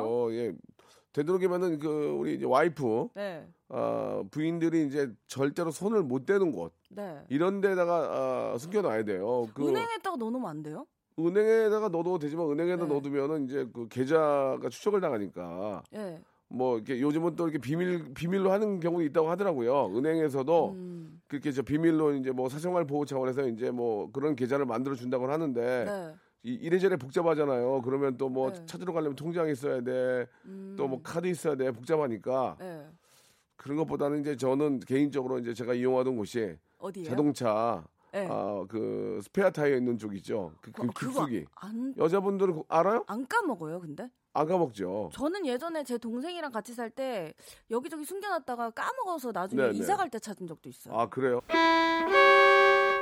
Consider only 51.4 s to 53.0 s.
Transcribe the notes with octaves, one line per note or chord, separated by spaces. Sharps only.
E4
G4 C#5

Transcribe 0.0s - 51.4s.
말이에요. 예. 되도록이면은 그 우리 이제 와이프 네. 어, 부인들이 이제 절대로 손을 못 대는 곳 네. 이런 데다가 어, 숨겨놔야 돼요. 그 은행에다가 넣어놓으면 안 돼요? 은행에다가 넣어도 되지만 은행에다 네. 넣어두면은 이제 그 계좌가 추적을 당하니까 예. 뭐 이렇게 요즘은 또 이렇게 비밀 비밀로 하는 경우도 있다고 하더라고요. 은행에서도 음. 그렇게 저 비밀로 이제 뭐 사생활 보호 차원에서 이제 뭐 그런 계좌를 만들어 준다고 하는데 네. 이, 이래저래 복잡하잖아요. 그러면 또뭐 네. 찾으러 가려면 통장 있어야 돼. 또뭐 카드 있어야 돼. 복잡하니까 네. 그런 것보다는 이제 저는 개인적으로 이제 제가 이용하던 곳이 어디예요? 자동차 네. 아, 그 스페어 타이어 있는 쪽 있죠. 그, 그 어, 급수기. 안, 여자분들은 알아요? 안 까먹어요, 근데? 안 까먹죠. 저는 예전에 제 동생이랑 같이 살 때 여기저기 숨겨놨다가 까먹어서 나중에 네, 네. 이사 갈 때 찾은 적도 있어요. 아 그래요?